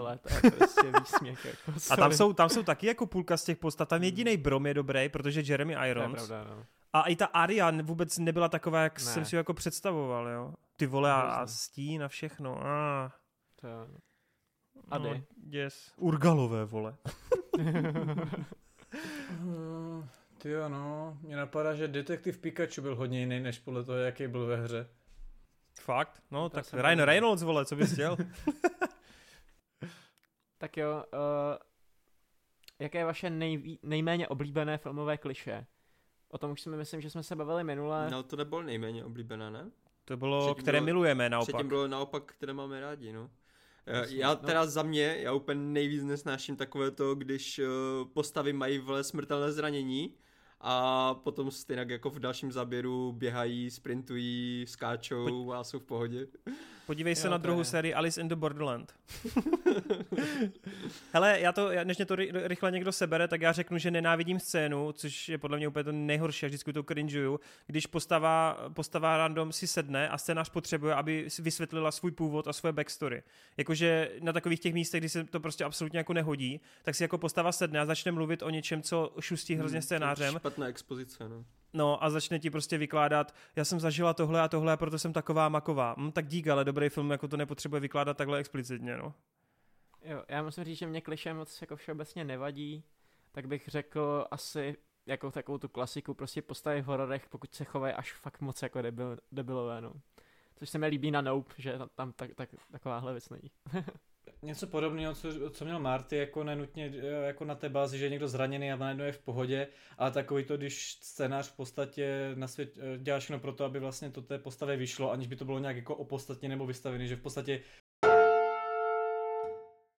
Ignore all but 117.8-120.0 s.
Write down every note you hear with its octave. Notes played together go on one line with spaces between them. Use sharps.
A4 F5 F6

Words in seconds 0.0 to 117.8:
vole, to je prostě výsměch. Jako, a tam jsou, tam jsou taky jako půlka z těch postav. Tam jediný Brom je dobrý, protože Jeremy Irons. To je pravda, no. A i ta Aria vůbec nebyla taková, jak ne. jsem si jako představoval, jo. Ty vole a, a stín a všechno. A. To A no, yes. Urgalové, vole. Ty jo, no. Mně napadá, že detektiv Pikachu byl hodně jiný, než podle toho, jaký byl ve hře. Fakt? No, tak, tak Ryan Reynolds, vole, co bys chtěl? tak jo, uh, jaké je vaše nej, nejméně oblíbené filmové kliše? O tom už jsme, myslím, že jsme se bavili minule. No, to nebylo nejméně oblíbené, ne? To bylo, předtím které bylo, milujeme naopak. Předtím bylo naopak, které máme rádi, no. Já teda no. za mě, já úplně nejvíc nesnáším takové to, když eh, postavy mají vle smrtelné zranění a potom stejně jako v dalším záběru běhají, sprintují, skáčou Pojď. a jsou v pohodě. Podívej se jo, na druhou je. sérii Alice in the Borderland. Hele, já to, než mě to rychle někdo sebere, tak já řeknu, že nenávidím scénu, což je podle mě úplně to nejhorší, a vždycky to cringeuju, když postava, postava random si sedne a scénář potřebuje, aby vysvětlila svůj původ a svoje backstory. Jakože na takových těch místech, kdy se to prostě absolutně jako nehodí, tak si jako postava sedne a začne mluvit o něčem, co šustí hrozně hmm, scénářem. Špatná expozice, no. No a začne ti prostě vykládat, já jsem zažila tohle a tohle a proto jsem taková maková. Hm, tak dík, ale dobrý film jako to nepotřebuje vykládat takhle explicitně, no. Jo, já musím říct, že mě kliše moc jako všeobecně nevadí, tak bych řekl asi jako takovou tu klasiku, prostě postavy v hororech, pokud se chovají až fakt moc jako debil, debilové, no. Což se mi líbí na Nope, že tam, tam tak, tak, takováhle věc není. Něco podobného, co, co měl Marty, jako nenutně eh, jako na té bázi, že je někdo zraněný a najednou je v pohodě, ale takový to, když scénář v podstatě na svět eh, dělá všechno pro to, aby vlastně to té postavě vyšlo, aniž by to bylo nějak jako opostatně nebo vystavený, že v podstatě